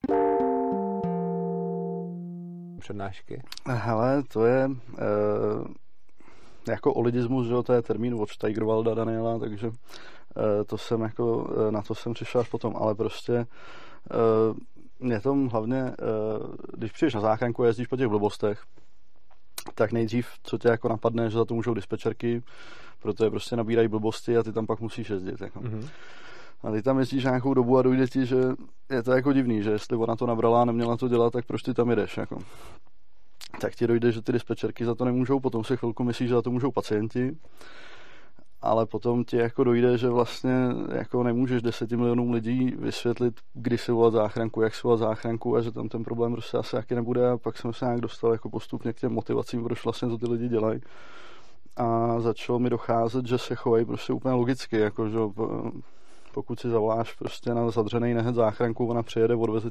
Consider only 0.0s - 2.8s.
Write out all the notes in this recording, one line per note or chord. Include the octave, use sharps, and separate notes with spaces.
C4
D4 G4 A#4 F5 A5
C4
G3
F3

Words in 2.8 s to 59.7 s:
přednášky. Hele, to je... E, jako olidismus, že jo, to je termín od Steigerwalda Daniela, takže e, to jsem jako, e, na to jsem přišel až potom, ale prostě Uh, mě tom hlavně, když přijdeš na záchranku a jezdíš po těch blbostech, tak nejdřív, co tě jako napadne, že za to můžou dispečerky, protože prostě nabírají blbosti a ty tam pak musíš jezdit. Jako. Mm-hmm. A ty tam jezdíš nějakou dobu a dojde ti, že je to jako divný, že jestli ona to nabrala a neměla to dělat, tak proč ty tam jedeš. Jako. Tak ti dojde, že ty dispečerky za to nemůžou, potom si chvilku myslíš, že za to můžou pacienti ale potom ti jako dojde, že vlastně jako nemůžeš deseti milionům lidí vysvětlit, kdy si volat záchranku, jak si volat záchranku a že tam ten problém prostě asi jaký nebude. A pak jsem se nějak dostal jako postupně k těm motivacím, proč vlastně to ty lidi dělají. A začalo mi docházet, že se chovají prostě úplně logicky, jako že pokud si zavoláš prostě na zadřený nehet záchranku, ona přijede, odveze